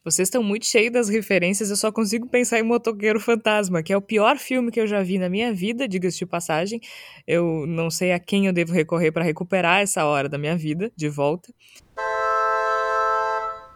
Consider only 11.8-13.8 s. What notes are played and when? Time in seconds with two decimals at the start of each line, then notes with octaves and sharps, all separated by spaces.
11.97 A4 C5 E5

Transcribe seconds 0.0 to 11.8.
Vocês estão muito cheios das referências, eu só consigo pensar em Motoqueiro Fantasma, que é o pior filme que eu já vi na minha vida, diga-se de passagem. Eu não sei a quem eu devo recorrer para recuperar essa hora da minha vida de volta.